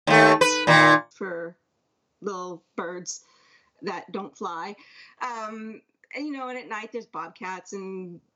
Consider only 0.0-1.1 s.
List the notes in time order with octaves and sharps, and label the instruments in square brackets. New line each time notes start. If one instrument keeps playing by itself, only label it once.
[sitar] D#2 A3
B4
A#2 D#3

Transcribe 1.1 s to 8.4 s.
for little birds that don't fly. Um, and, you know, and at night, there's bobcats and